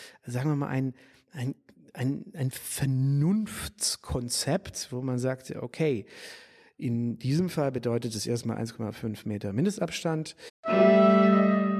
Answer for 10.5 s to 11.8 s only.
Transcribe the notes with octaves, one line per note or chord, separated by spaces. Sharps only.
G3 A3 E5
D#5